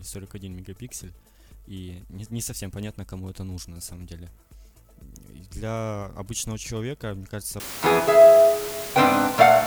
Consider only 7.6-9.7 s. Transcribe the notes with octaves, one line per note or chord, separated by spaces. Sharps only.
F2 E3 B3 G#4
G#4 E5
G#2 B3 C4 D4 B4 G5
A#2 A3 D5 F5 F#5